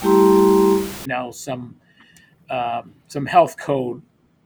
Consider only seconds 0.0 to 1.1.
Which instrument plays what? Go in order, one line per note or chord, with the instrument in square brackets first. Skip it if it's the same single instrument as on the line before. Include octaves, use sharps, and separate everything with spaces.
[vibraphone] G3 A3 E4 G4 A#5 C6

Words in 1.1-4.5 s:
know, some um, some health code